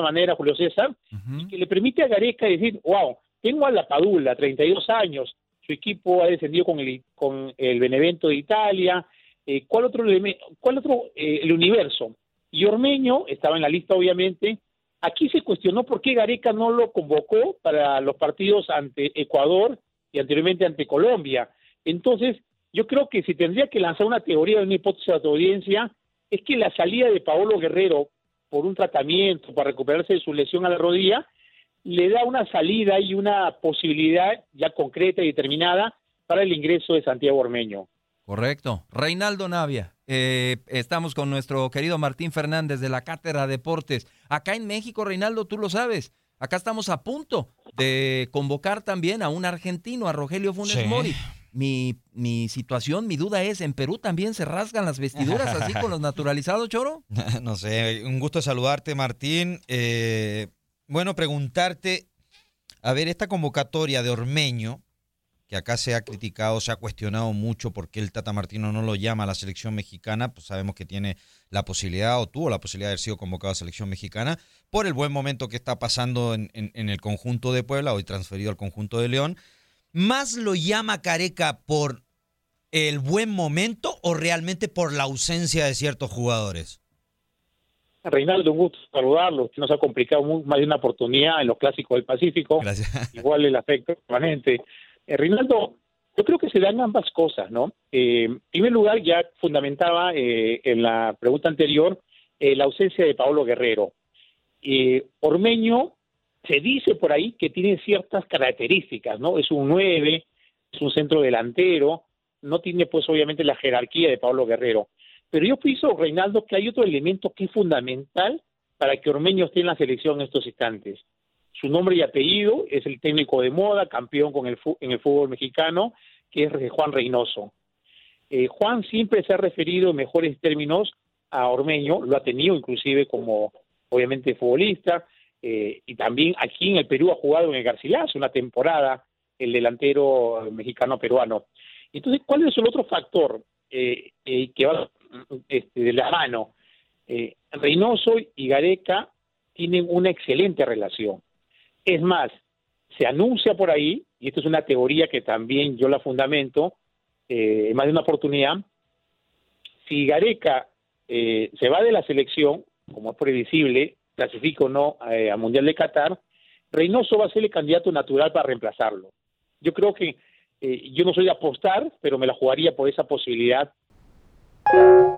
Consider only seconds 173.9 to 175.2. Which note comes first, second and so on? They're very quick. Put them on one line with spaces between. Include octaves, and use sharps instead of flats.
G#5 C5 F#4 D5 F5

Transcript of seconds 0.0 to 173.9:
una manera, Julio César, uh -huh. y que le permite a Gareca decir, wow, tengo a la Padula, 32 años, su equipo ha descendido con el, con el Benevento de Italia, eh, ¿cuál otro, cuál otro eh, el universo? Y Ormeño estaba en la lista, obviamente. Aquí se cuestionó por qué Gareca no lo convocó para los partidos ante Ecuador y anteriormente ante Colombia. Entonces, yo creo que si tendría que lanzar una teoría, una hipótesis a tu audiencia, es que la salida de Paolo Guerrero por un tratamiento para recuperarse de su lesión a la rodilla le da una salida y una posibilidad ya concreta y determinada para el ingreso de Santiago Ormeño. Correcto. Reinaldo Navia, eh, estamos con nuestro querido Martín Fernández de la Cátedra Deportes. Acá en México, Reinaldo, tú lo sabes, acá estamos a punto de convocar también a un argentino, a Rogelio Funes Sí. Mori. Mi, mi situación, mi duda es, ¿en Perú también se rasgan las vestiduras así con los naturalizados, Choro? no sé, un gusto saludarte, Martín. Eh, bueno, preguntarte, a ver, esta convocatoria de Ormeño, que acá se ha criticado, se ha cuestionado mucho porque el Tata Martino no lo llama a la selección mexicana, pues sabemos que tiene la posibilidad o tuvo la posibilidad de haber sido convocado a la selección mexicana por el buen momento que está pasando en, en- en el conjunto de Puebla, hoy transferido al conjunto de León. ¿Más lo llama Careca por el buen momento o realmente por la ausencia de ciertos jugadores? Reinaldo, un gusto saludarlo. Usted nos ha complicado más de una oportunidad en los clásicos del Pacífico. Igual el afecto permanente. Eh, Reinaldo, yo creo que se dan ambas cosas, ¿no? Eh, en primer lugar, ya fundamentaba eh, en la pregunta anterior eh, la ausencia de Pablo Guerrero. Ormeño se dice por ahí que tiene ciertas características, ¿no? Es un 9, es un centro delantero, no tiene pues obviamente la jerarquía de Pablo Guerrero. Pero yo pienso, Reinaldo, que hay otro elemento que es fundamental para que Ormeño esté en la selección en estos instantes. Su nombre y apellido es el técnico de moda, campeón con el en el fútbol mexicano, que es Juan Reynoso. Eh, Juan siempre se ha referido en mejores términos a Ormeño, lo ha tenido inclusive como, obviamente, futbolista, eh, y también aquí en el Perú ha jugado en el Garcilaso una temporada, el delantero mexicano-peruano. Entonces, ¿cuál es el otro factor eh, eh, que va este, de la mano? Eh, Reynoso y Gareca tienen una excelente relación. Es más, se anuncia por ahí, y esto es una teoría que también yo la fundamento, eh, más de una oportunidad, si Gareca eh, se va de la selección, como es previsible, clasifica o no eh, al Mundial de Qatar, Reynoso va a ser el candidato natural para reemplazarlo. Yo creo que eh, yo no soy de apostar, pero me la jugaría por esa posibilidad